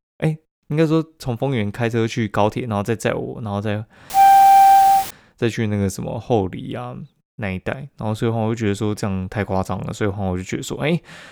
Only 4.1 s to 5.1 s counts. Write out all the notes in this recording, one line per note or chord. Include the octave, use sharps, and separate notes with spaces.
G5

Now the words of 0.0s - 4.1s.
哎，应该说从丰原开车去高铁，然后再载我，然后再